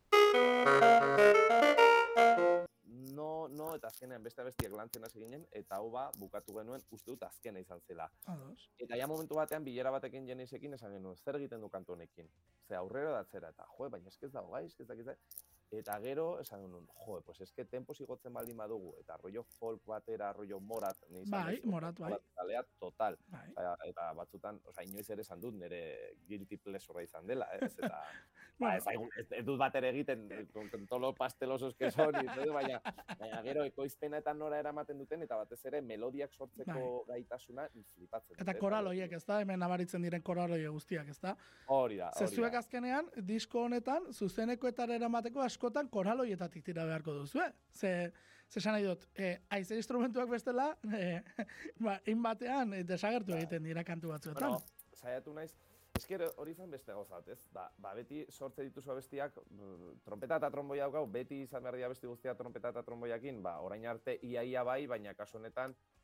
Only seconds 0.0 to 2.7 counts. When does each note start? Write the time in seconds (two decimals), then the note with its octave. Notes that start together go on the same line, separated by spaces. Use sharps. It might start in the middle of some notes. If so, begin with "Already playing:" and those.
0.13 G#4
0.34 B3
0.65 C#3
0.81 A#3
1.00 C#3
1.17 G#3
1.34 A4
1.50 A#3
1.62 D4
1.78 A#4
2.17 A#3
2.37 F3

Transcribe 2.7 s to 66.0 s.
no, no, eta azkenean beste bestiak lantzen hasi ginen, eta hau ba, bukatu genuen, uste dut azkena izan zela. Ados. Eta ja momentu batean bilera batekin jenisekin esan genuen, zer egiten du kantu honekin. Ze aurrera datzera, eta jo, baina eskez dago gai, eskez dakit Eta gero esan genuen, jo, pues eske tempo igotzen baldin badugu, eta rollo folk batera, rollo morat, ni izan Bai, naiz, Morat, bai. zalea total. Bai. Eta, eta batzutan, osea, inoiz ere esan dut, nire guilty pleasure izan dela, ez? Eta, ba, ez, aigu- ez, ez dut bat ere egiten, con, con todos los pastelosos que son, todo, baina, baina gero ekoizpena eta nora eramaten duten, eta batez ere melodiak sortzeko gaitasuna flipatzen. Eta ez? koral horiek, ez da? Hemen nabaritzen diren koral horiek guztiak, ez da? Hori da, hori da. azkenean, disko honetan, zuzenekoetara eramateko askotan koral horietatik tira beharko duzu, eh? Ze, ze nahi dut, eh, aize instrumentuak bestela, eh, ba, batean eh, desagertu egiten dira kantu batzuetan. Bueno, saiatu naiz, esker hori izan beste gauzat, ez? Da, ba, beti sortze dituzu abestiak, mm, trompeta eta tromboia daukau, beti izan behar dira besti guztia trompeta eta tromboiakin, ba, orain arte iaia bai, baina kasu honetan,